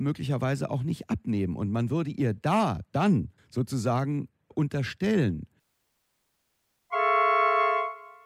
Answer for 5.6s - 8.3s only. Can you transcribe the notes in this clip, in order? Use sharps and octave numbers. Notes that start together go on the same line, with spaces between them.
G#4 A4 E5 F5 C6 C#6